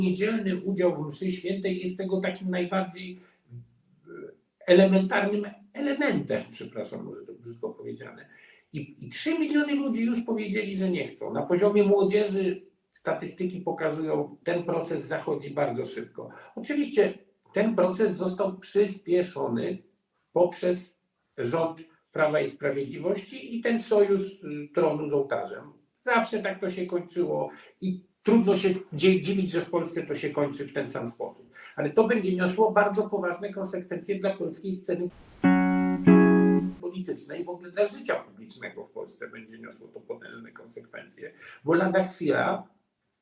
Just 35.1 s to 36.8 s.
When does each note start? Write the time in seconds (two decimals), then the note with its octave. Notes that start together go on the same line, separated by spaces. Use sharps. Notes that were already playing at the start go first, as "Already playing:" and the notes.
35.44 F#3 C#4 F#4
36.07 F#3 C#4 E4 G#4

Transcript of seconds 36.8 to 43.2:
politycznej w ogóle dla życia publicznego w Polsce będzie niosło to potężne konsekwencje, bo lada chwila,